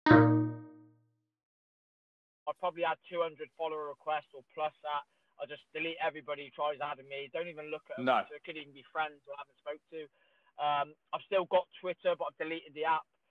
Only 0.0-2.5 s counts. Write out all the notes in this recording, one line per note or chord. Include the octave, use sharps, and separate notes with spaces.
A#2 D#4